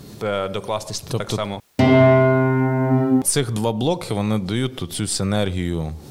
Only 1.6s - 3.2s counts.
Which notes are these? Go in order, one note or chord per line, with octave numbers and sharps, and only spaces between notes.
C3 C4